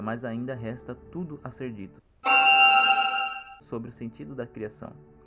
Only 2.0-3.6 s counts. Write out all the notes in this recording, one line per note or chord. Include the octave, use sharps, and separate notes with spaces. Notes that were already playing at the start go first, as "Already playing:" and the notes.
G5 E6 F6